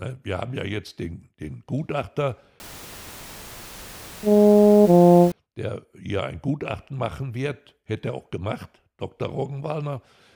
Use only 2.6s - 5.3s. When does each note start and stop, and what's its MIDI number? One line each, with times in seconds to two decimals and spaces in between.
4.25 4.85 56
4.87 5.26 53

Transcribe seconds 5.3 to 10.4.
der hier ein Gutachten machen wird, hätte er auch gemacht. Dr. Roggenwallner,